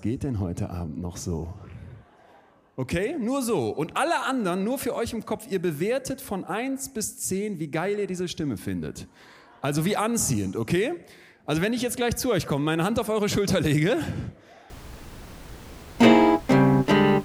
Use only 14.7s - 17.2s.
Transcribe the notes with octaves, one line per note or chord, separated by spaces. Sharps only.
A#3 B3 D#4 E4 G#4 C5
C#3 G3 C4
D3 G3 G#3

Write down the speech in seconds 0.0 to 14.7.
geht denn heute Abend noch so? Okay, nur so. Und alle anderen, nur für euch im Kopf, ihr bewertet von 1 bis 10, wie geil ihr diese Stimme findet. Also wie anziehend, okay? Also wenn ich jetzt gleich zu euch komme, meine Hand auf eure Schulter lege,